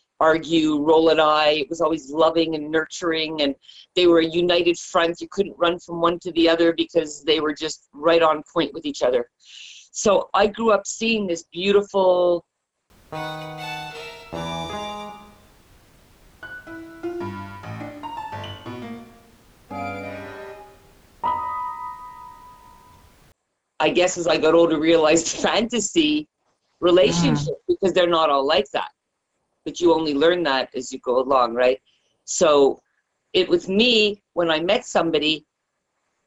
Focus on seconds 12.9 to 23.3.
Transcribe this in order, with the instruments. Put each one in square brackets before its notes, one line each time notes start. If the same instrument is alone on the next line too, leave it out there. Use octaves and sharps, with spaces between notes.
[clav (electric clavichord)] D#3 [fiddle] B4 F#5
[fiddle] F#5 A5
A#4 E5
[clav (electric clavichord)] E2 E3 [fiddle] A#5 D6
[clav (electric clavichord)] G#3 G#4
[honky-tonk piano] F#6
E4
F4
G2
A1
D4
A#5
A5
G1
F#7
B2
A#3
[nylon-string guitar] G2 C#4 D4 [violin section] B3 F5 D7 [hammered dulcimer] G#4
[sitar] A2 G3 [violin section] D#5
[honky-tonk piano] A#5 B5 D#6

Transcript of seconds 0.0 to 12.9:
argue, roll an eye. It was always loving and nurturing, and they were a united front. You couldn't run from one to the other because they were just right on point with each other. So I grew up seeing this beautiful,